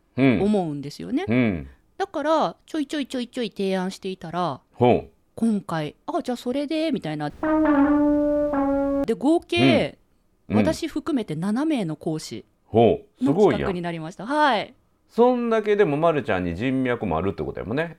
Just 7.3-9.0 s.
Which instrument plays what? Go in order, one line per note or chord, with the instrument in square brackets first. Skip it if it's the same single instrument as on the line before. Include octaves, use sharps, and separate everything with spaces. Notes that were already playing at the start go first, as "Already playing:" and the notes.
[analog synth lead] D#4
D4
C#4
D4
C#4